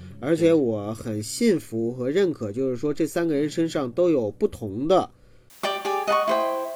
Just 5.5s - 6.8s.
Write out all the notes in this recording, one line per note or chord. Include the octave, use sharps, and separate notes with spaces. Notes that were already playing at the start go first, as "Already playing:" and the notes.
G4 D5 G5 D6
G4 G#4 D5 G#5
D#5 F#5 A5 C#6
E4 C5 G5